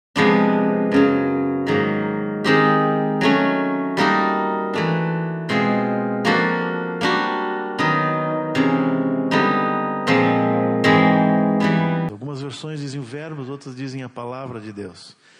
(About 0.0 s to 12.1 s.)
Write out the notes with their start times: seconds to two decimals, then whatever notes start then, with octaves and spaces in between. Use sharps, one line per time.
0.16 C3 F3 G#3 B3 D4
0.92 F#2 C#3 F#3
1.67 G#2 D#3 F#3 A#3
2.44 D#3 G#3 C4 D#4 G4
3.21 F#3 A3 C#4
3.97 G3 A#3 D#4 F#4 A4
4.74 E3 A3 D4
5.49 B2 G#3 C4 F4 G#4
6.25 F3 A#3 D4 F#4 A4
7.01 G3 A#3 D4 F#4
7.78 D#3 F#3 B3 D#4
8.55 C3 E3 G#3 C#4
9.31 D3 G3 B3 D#4
10.07 A#2 F3 G#3 C4
10.84 G#2 E3 G#3 C4
11.60 E3 G3 B3 E4